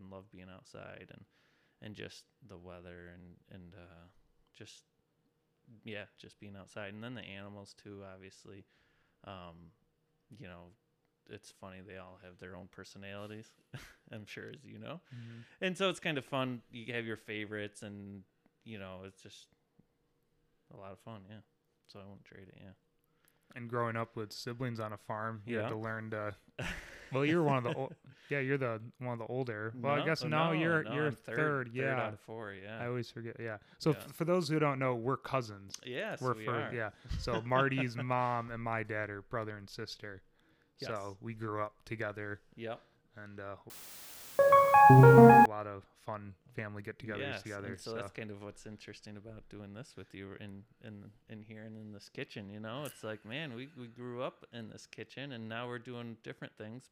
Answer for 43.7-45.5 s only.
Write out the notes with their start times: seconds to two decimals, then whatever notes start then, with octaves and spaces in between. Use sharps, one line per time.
44.39 C#5
44.52 C#6
44.74 G#5
44.90 C3
45.03 A#4
45.18 A#3
45.29 G#5